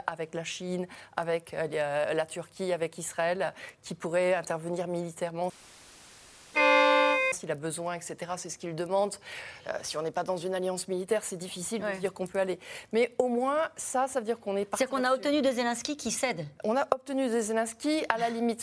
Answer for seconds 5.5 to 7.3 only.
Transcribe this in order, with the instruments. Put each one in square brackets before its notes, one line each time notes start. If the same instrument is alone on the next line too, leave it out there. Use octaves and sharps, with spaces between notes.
[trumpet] D4 [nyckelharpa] C5 [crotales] C7 D#7